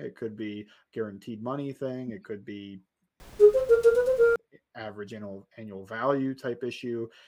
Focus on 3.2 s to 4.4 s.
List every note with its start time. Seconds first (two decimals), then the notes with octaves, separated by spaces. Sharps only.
3.40 G#4
3.54 C5
3.69 A#4
3.84 A#4
3.95 B4
4.07 C5
4.18 A#4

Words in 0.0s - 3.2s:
It could be guaranteed money thing. It could be